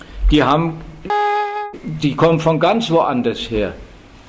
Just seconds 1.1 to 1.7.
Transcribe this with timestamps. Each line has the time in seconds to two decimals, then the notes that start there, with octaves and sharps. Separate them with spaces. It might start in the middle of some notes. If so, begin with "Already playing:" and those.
Already playing: G#4